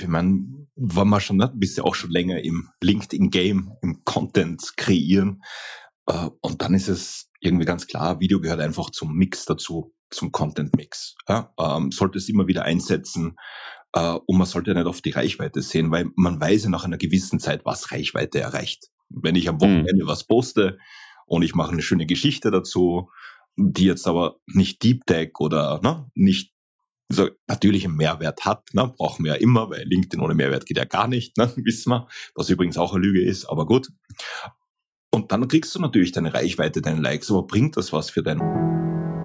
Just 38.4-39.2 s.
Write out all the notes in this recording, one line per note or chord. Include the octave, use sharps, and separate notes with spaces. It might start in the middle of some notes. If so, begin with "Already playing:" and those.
Already playing: F#2 D#3 E3 F#3 G#3 F#4
E3